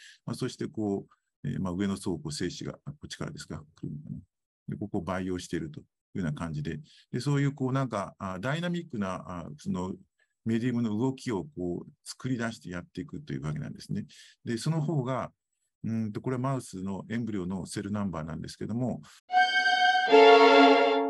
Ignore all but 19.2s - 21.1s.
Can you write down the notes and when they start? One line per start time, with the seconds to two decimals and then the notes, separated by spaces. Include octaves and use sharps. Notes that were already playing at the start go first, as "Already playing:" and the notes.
19.32 F#5 G6
20.09 C#4 A4 A#4 F5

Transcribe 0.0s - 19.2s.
まあ、そしてこう、えー、まあ上の倉庫、精子が、こっちからですか、来るのかな。でここを培養しているというような感じで、でそういうこうなんかあダイナミックなあそのメディウムの動きをこう作り出してやっていくというわけなんですね。で、その方が、うんとこれはマウスのエンブリオのセルナンバーなんですけども、